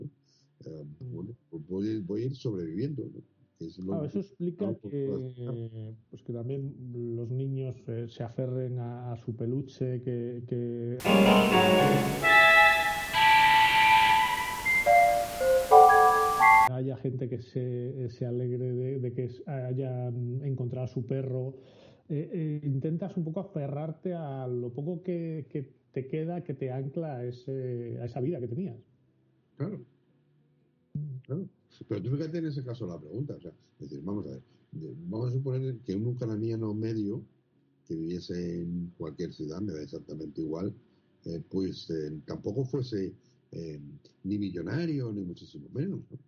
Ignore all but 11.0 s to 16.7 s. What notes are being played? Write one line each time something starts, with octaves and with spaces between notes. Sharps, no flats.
F3 G3 G#3 A#3 C#4
G#3 A3 B3 C4 A#4
G#2 F#3 C#5 F#5 A#5
C#2 D3 F#5 C#6
E5 G#5 A6 B6
E4 G4 A5 B5
C7
D5 F5
C5
A4 D5 F#5 G5 B5 D6
D6 G#6
G5 A5 C#6 B6 C7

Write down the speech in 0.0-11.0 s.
¿no? Eh, mm. bueno, pues voy, voy, a ir sobreviviendo. ¿no? Eso explica que, pues que también los niños eh, se aferren a, su peluche, que,